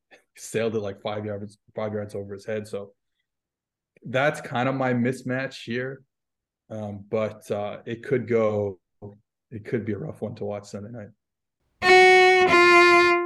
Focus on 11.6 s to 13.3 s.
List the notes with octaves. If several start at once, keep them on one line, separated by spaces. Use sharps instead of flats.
F#4
F4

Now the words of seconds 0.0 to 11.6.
sailed it like five yards five yards over his head. So that's kind of my mismatch here. Um, but uh, it could go, it could be a rough one to watch Sunday night.